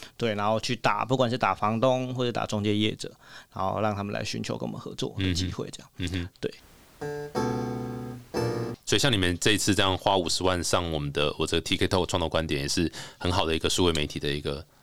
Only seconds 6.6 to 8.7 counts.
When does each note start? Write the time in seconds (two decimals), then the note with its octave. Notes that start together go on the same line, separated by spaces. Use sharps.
7.02 D3
7.35 C#2 B2 A4 C#5
8.34 B1 E2 A#2 D4 A5